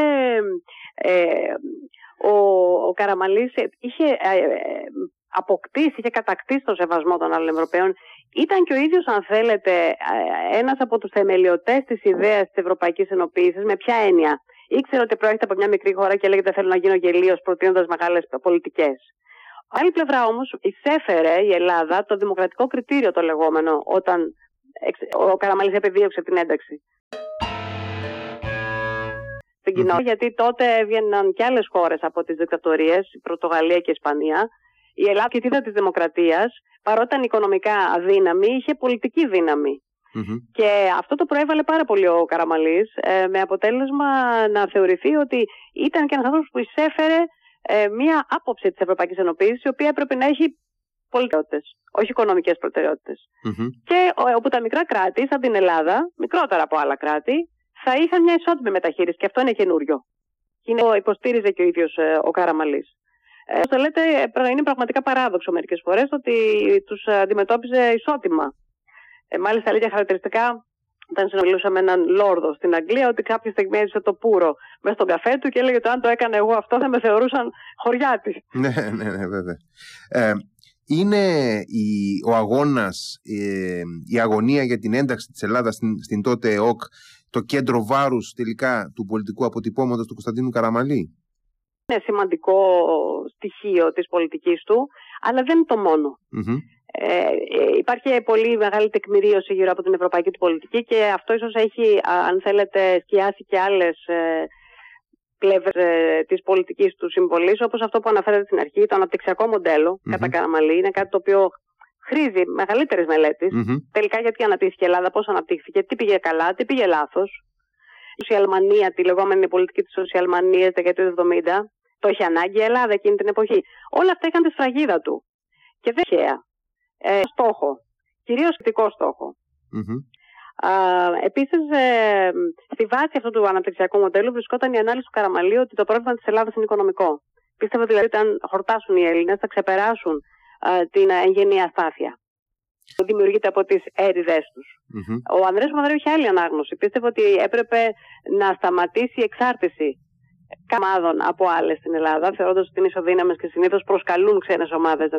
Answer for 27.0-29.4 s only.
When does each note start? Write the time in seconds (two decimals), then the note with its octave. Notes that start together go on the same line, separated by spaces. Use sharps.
27.13 D#5
27.41 G2 A3 A#3 E4 A#5 B5
28.03 D5
28.43 A#1 A2 C#5